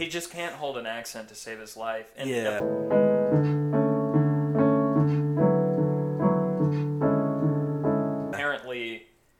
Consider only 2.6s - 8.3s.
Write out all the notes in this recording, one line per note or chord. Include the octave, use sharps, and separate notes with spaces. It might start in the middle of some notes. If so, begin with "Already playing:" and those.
Already playing: A2 G#3 B3
G#3 B3
D3
A3 C#4
D3
A3 C#4
D3
F#3 B3 E4
D3
F#3 B3 E4
D3
G#3 C#4 E4 A4
D3
G#3 C#4 E4 A4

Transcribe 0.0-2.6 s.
He, he just can't hold an accent to save his life, and Yeah.